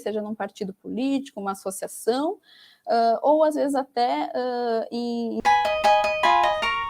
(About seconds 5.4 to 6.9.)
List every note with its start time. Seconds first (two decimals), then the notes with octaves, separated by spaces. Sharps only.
5.45 B4 G#5 B5
5.65 D#5
5.84 D#5 G#5 B5
6.04 D#5
6.23 F4 G#5 B5
6.43 D#5
6.62 A#4 A#5 C#6